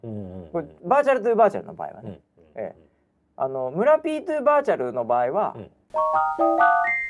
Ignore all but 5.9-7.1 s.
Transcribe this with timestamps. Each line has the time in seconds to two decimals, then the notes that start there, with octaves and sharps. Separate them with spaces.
5.94 D#5 A#5 C#6
6.13 G5 A#5 D#6 F6
6.39 E4 D5 E5 G5 D#6
6.58 F5 F#5 A5 D6 D#6 F#6
6.84 A#6 C7